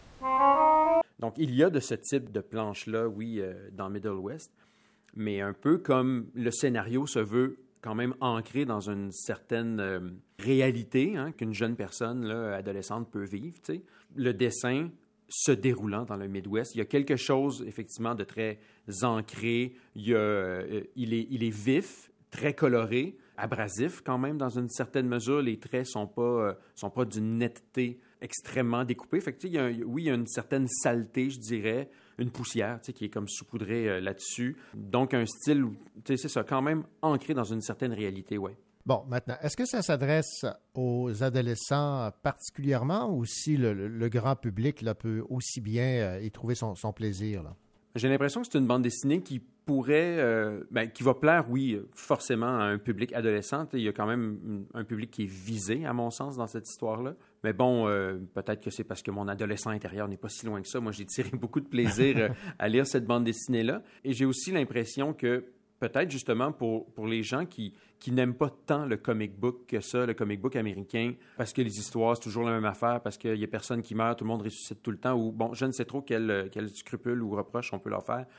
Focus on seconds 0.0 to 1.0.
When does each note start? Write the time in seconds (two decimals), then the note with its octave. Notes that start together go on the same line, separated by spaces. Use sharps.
0.23 C4
0.38 C#4
0.54 D#4
0.85 E4